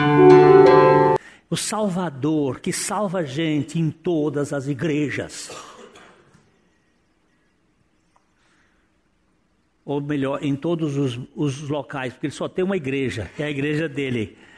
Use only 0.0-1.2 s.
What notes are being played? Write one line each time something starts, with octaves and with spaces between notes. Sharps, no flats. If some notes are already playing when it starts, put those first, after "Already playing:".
Already playing: D3
F#4
D3
G4
D3 C5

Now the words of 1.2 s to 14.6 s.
O Salvador que salva a gente em todas as igrejas. Ou melhor, em todos os, os locais, porque ele só tem uma igreja, que é a igreja dele.